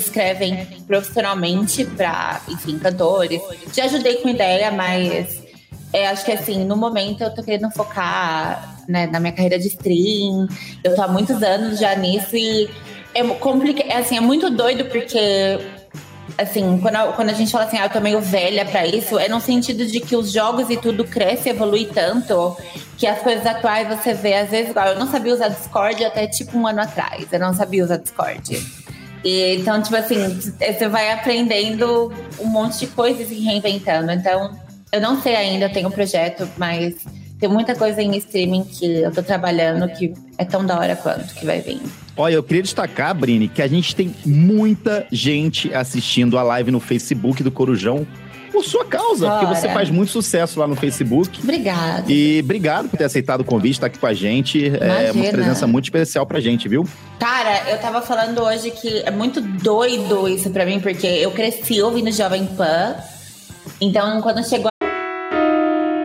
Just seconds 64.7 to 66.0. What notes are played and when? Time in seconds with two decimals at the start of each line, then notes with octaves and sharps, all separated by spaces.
64.81 E4 F#4
65.31 D#4 F4